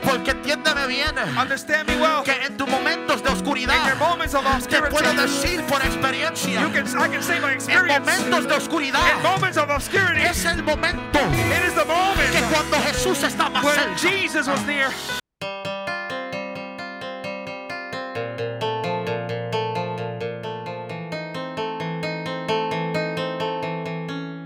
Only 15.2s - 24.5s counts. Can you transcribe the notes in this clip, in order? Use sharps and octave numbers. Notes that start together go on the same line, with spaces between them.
G3
G3
F4
C4
G3
G3
F4
C4
G3
G3
F4
C4
A#2
A#2
A3
F3
A#2
A#2
A3
F3
A#2
A#2
A3
F3
E3
D#4
C4
A3
E3
D#4
C4
A3
E3
D#4
C4
A3
E3
E3
C#4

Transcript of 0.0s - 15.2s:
Porque entiéndeme bien Understand me well. que en tus momentos de In your oscuridad moments of te puedo decir por experiencia. you can I can say En experience. momentos de In oscuridad moments of obscurity, es el momento it is the que moment cuando Jesús está más cerca. Jesus was near.